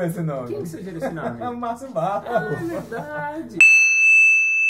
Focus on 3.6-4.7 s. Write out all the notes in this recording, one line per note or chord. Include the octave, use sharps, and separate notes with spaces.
E7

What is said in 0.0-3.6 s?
esse nome? Quem que sugeriu esse nome? É o Márcio Ah, Barra. é verdade.